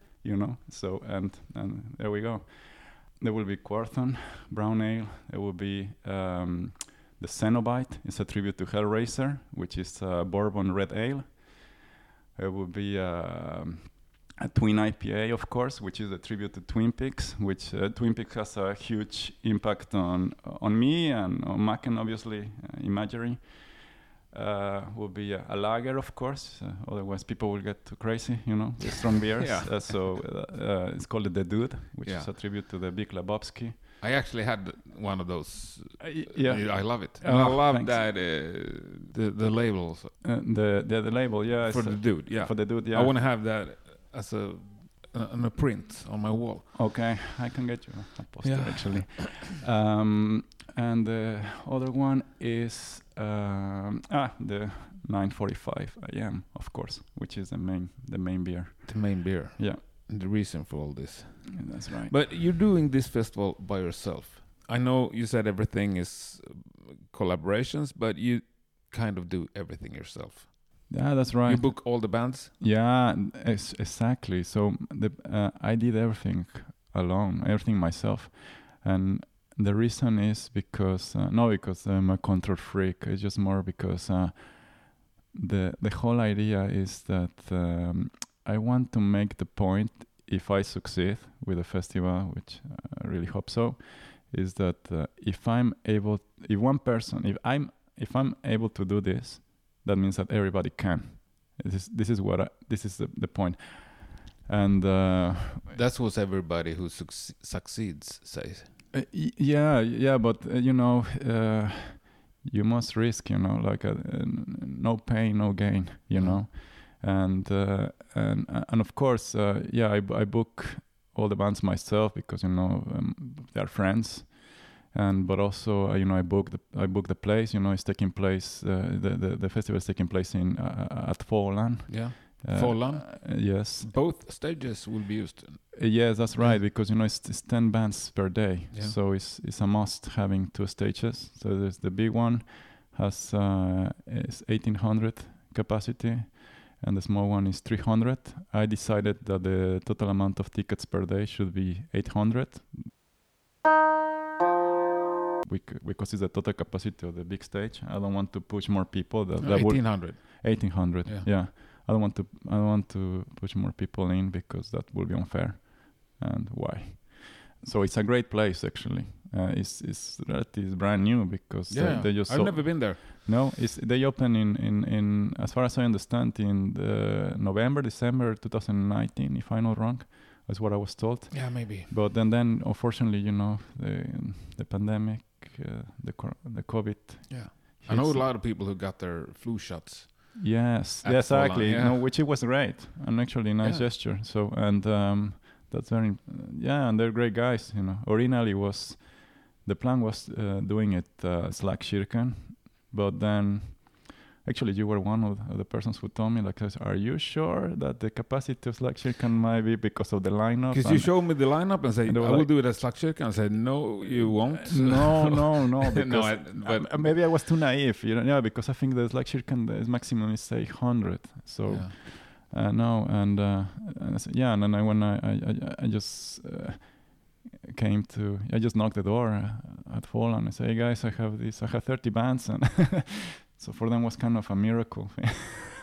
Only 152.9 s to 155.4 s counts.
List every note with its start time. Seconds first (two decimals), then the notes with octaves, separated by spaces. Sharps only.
153.65 D#4
154.40 F3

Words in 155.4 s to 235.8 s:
because it's the total capacity of the big stage. I don't want to push more people. That, that would 1800. 1800 Yeah. yeah. i don't want to i don't want to push more people in because that will be unfair and why so it's a great place actually uh, it's it's relatively brand new because Yeah. they just I've so- never been there. no it's they open in in in as far as i understand in the november december 2019 if i'm not wrong that's what i was told Yeah, maybe. but then then unfortunately you know the the pandemic uh, the the covid Yeah. I know a lot of people who got their flu shots. Yes, At yes, Fållan, exactly. yeah. No, which it was great and actually a nice Yeah. gesture. So and um, that's very yeah, and they're great guys. You know, originally was the plan was uh, doing it uh, Slaktkyrkan, but then actually you were one of the persons who told me like, "Are you sure that the capacity of Slaktkyrkan might be because of the lineup?" Because you showed me the lineup and said, I were will like- do it at Slaktkyrkan. I said, no, you won't. no, no, no. Because No, I- but- uh, maybe I was too naive. You know, yeah, because I think the Slaktkyrkan the maximum is say hundred. So. Yeah. Uh, no, and, uh, and I said, yeah, and then I, when I, I, I, I just uh, came to, I just knocked the door uh, at Fållan I said, hey guys, I have this, I have 30 bands, and so for them was kind of a miracle.